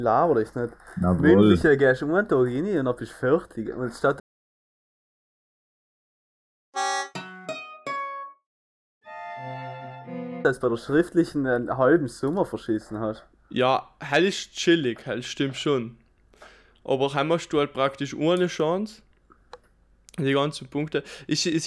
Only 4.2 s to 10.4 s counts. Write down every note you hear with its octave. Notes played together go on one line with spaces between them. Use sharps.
C#4 G4
F#3
D#5
C#5
D#5 F5 A5
C3 C4
F3 B3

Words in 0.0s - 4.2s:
laber dich nicht. Jawohl. Mündliche gehst du einen Tag rein und dann bist du fertig. Und statt